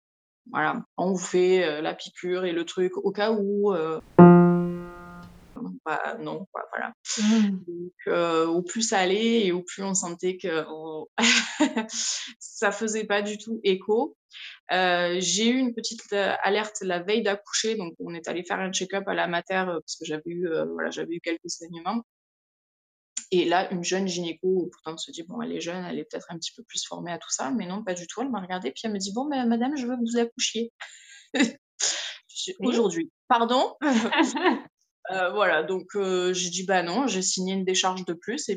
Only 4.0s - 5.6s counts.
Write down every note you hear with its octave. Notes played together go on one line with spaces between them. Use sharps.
F3